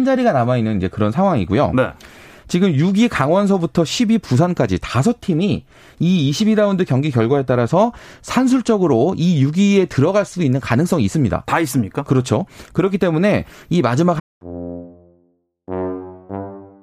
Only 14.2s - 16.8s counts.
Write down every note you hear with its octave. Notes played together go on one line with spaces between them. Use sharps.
F2
F#2
G2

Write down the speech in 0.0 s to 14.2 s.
자리가 남아 있는 이제 그런 상황이고요. 네. 지금 6위 강원서부터 10위 부산까지 다섯 팀이 이 22라운드 경기 결과에 따라서 산술적으로 이 6위에 들어갈 수 있는 가능성이 있습니다. 다 있습니까? 그렇죠. 그렇기 때문에 이 마지막